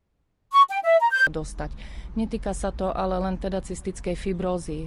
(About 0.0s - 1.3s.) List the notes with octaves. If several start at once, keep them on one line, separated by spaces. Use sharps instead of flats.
C#6
G5
E5
A#5
G6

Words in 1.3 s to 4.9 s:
dostať. Netýka sa to ale len teda cystickej fibrózy.